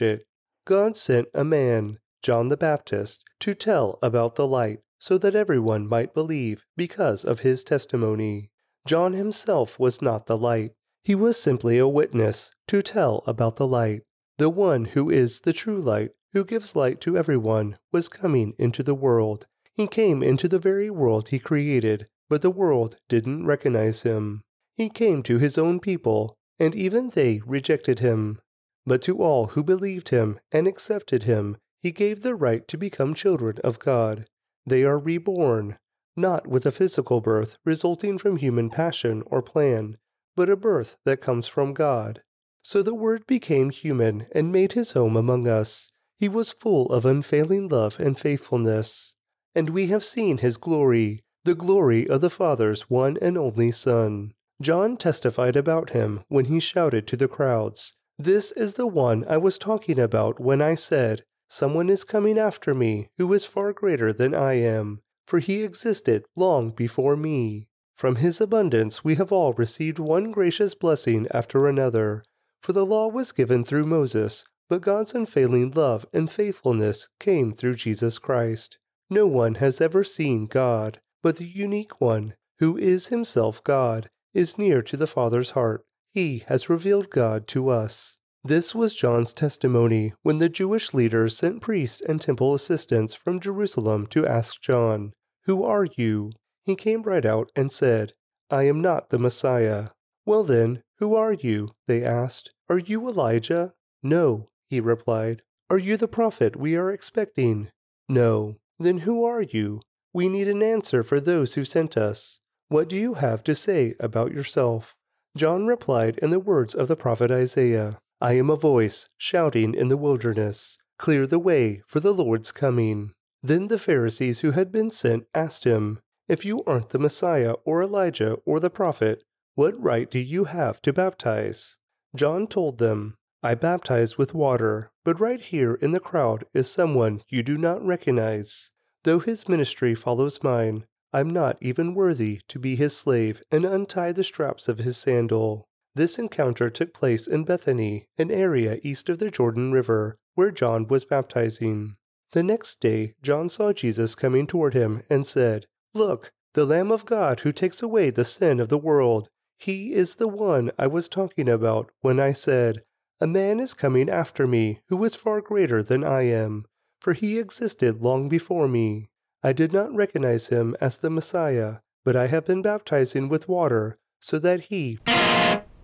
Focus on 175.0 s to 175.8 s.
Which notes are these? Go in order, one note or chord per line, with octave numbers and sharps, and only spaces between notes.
F3 G#3 A#3 B3 F4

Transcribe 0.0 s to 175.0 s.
it. God sent a man, John the Baptist, to tell about the light, so that everyone might believe because of his testimony. John himself was not the light. He was simply a witness to tell about the light. The one who is the true light, who gives light to everyone, was coming into the world. He came into the very world he created, but the world didn't recognize him. He came to his own people, and even they rejected him. But to all who believed him and accepted him, he gave the right to become children of God. They are reborn, not with a physical birth resulting from human passion or plan, but a birth that comes from God. So the Word became human and made his home among us. He was full of unfailing love and faithfulness. And we have seen his glory, the glory of the Father's one and only Son. John testified about him when he shouted to the crowds, This is the one I was talking about when I said, Someone is coming after me who is far greater than I am for he existed long before me. From his abundance we have all received one gracious blessing after another. For the law was given through Moses, but God's unfailing love and faithfulness came through Jesus Christ. No one has ever seen God, but the unique one, who is himself God, is near to the Father's heart. He has revealed God to us. This was John's testimony when the Jewish leaders sent priests and temple assistants from Jerusalem to ask John, Who are you? He came right out and said, I am not the Messiah. Well then, who are you? They asked. Are you Elijah? No, he replied. Are you the prophet we are expecting? No. Then who are you? We need an answer for those who sent us. What do you have to say about yourself? John replied in the words of the prophet Isaiah I am a voice shouting in the wilderness, Clear the way for the Lord's coming. Then the Pharisees who had been sent asked him, If you aren't the Messiah or Elijah or the prophet, what right do you have to baptize? John told them, I baptize with water, but right here in the crowd is someone you do not recognize. Though his ministry follows mine, I'm not even worthy to be his slave and untie the straps of his sandal. This encounter took place in Bethany, an area east of the Jordan River, where John was baptizing. The next day, John saw Jesus coming toward him and said, Look, the Lamb of God who takes away the sin of the world. He is the one I was talking about when I said, a man is coming after me who is far greater than I am, for he existed long before me. I did not recognize him as the Messiah, but I have been baptizing with water so that he